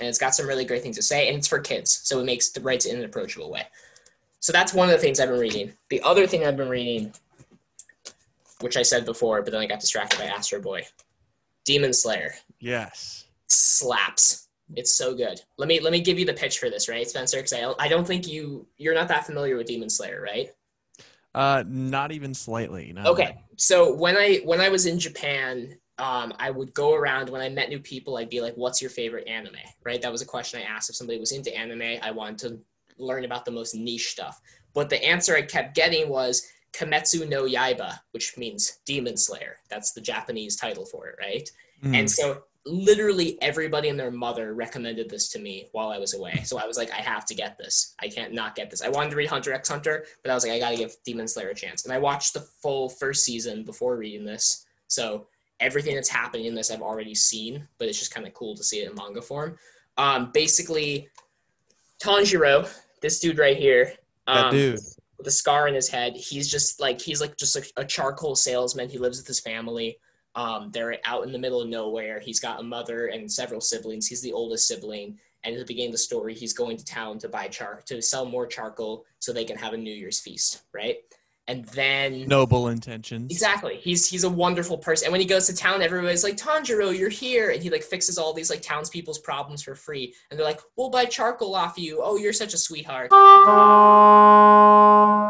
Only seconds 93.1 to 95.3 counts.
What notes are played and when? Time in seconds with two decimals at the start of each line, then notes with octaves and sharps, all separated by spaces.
93.11 G4
93.46 G#3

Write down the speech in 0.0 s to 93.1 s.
And it's got some really great things to say, and it's for kids, so it makes the rights in an approachable way. So that's one of the things I've been reading. The other thing I've been reading, which I said before, but then I got distracted by Astro Boy, Demon Slayer Yes. slaps. It's so good. Let me let me give you the pitch for this, right, Spencer? Because I, I don't think you you're not that familiar with Demon Slayer, right? Uh, not even slightly. No. Okay, so when I when I was in Japan, um, I would go around when I met new people. I'd be like, "What's your favorite anime?" Right? That was a question I asked if somebody was into anime. I wanted to learn about the most niche stuff. But the answer I kept getting was Kimetsu no Yaiba, which means Demon Slayer. That's the Japanese title for it, right? Mhm. And so literally everybody and their mother recommended this to me while I was away. So I was like, I have to get this. I can't not get this. I wanted to read Hunter x Hunter, but I was like, I got to give Demon Slayer a chance. And I watched the full first season before reading this. So everything that's happening in this I've already seen, but it's just kind of cool to see it in manga form. Um, basically, Tanjiro, this dude right here, that um, dude. With a scar in his head. He's just like he's like just a, a charcoal salesman. He lives with his family. Um, they're out in the middle of nowhere. He's got a mother and several siblings. He's the oldest sibling. And at the beginning of the story, he's going to town to buy char to sell more charcoal so they can have a New Year's feast, right? And then Noble intentions. Exactly. He's he's a wonderful person. And when he goes to town, everybody's like, Tanjiro, you're here. And he like fixes all these like townspeople's problems for free. And they're like, We'll buy charcoal off you. Oh, you're such a sweetheart.